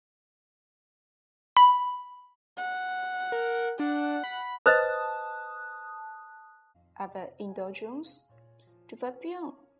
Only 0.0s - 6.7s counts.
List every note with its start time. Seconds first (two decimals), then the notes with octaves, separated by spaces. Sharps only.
1.57 B5
2.57 F#5
3.32 A#4
3.79 D4 F#5
4.24 B5
4.66 B4 C5 D#5 A5 D#6 F#6